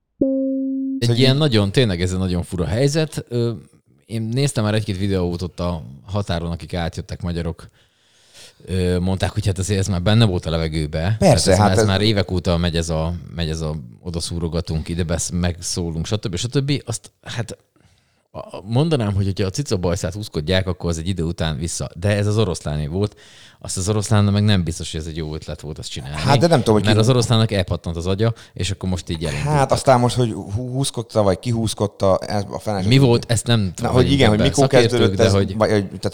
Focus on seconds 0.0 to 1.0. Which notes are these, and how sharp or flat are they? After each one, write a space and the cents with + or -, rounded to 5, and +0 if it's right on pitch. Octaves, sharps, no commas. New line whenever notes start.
C4 +40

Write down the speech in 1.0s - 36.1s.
egy hogy ilyen nagyon, tényleg ez egy nagyon fura helyzet. Én néztem már egy-két videót ott a határon, akik átjöttek magyarok, mondták, hogy hát azért ez már benne volt a levegőbe. Persze, hát ez, hát ez, ez- már évek óta megy ez a, megy ez a oda szúrogatunk, ide besz, megszólunk, stb. stb. Azt hát mondanám, hogy hogyha a cica bajszát húzkodják, akkor az egy idő után vissza. De ez az oroszláné volt. Azt az oroszlánnak meg nem biztos, hogy ez egy jó ötlet volt azt csinálni. Hát, de nem tudom, hogy Mert ki- az oroszlánnak elpattant az agya, és akkor most így elindult. Hát aztán most, hogy hú- húzkodta, vagy kihúzkodta, a fenes. Mi volt, ezt nem Na, tudom, hogy igen, hogy mikor kezdődött ez, hogy vagy, tehát,